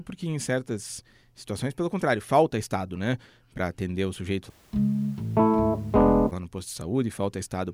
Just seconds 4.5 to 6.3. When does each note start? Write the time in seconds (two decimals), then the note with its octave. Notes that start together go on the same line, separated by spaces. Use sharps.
4.73 C#3 G#3
5.18 A1
5.37 A3 E4
5.54 D2 G#2
5.94 F1 F2 G#3 B3 D4